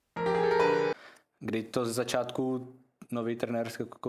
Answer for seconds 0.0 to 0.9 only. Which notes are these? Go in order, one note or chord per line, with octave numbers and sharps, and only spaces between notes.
F2 A#4
G4
G#4
A4
A#4
D3 B4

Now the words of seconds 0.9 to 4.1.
kdy to z začátku nový trenér